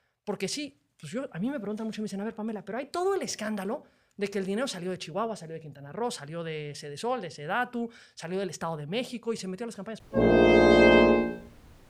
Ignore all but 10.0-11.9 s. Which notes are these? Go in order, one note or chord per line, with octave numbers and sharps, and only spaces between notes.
A#1 A#2 A3 D#4 G#4 C5